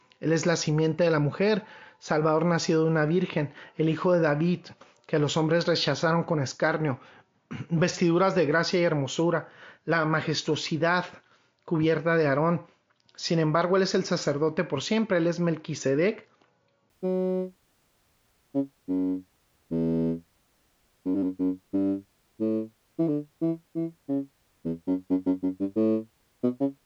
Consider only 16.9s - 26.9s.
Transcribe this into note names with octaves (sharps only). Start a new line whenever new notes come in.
F#3
C#3
F#2
E2
F#2
G2
F#2
F#2
G2
A2
E3
D3
E3
E3
C#3
E2
F#2
F#2
F#2
F#2
G2
A2
B2
C#3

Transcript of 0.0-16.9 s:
Él es la simiente de la mujer, Salvador nacido de una virgen, el hijo de David, que los hombres rechazaron con escarnio, vestiduras de gracia y hermosura, la majestuosidad cubierta de Aarón. Sin embargo, él es el sacerdote por siempre, él es Melquisedec,